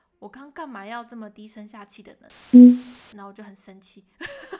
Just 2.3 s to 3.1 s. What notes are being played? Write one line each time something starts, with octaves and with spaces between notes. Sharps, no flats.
B3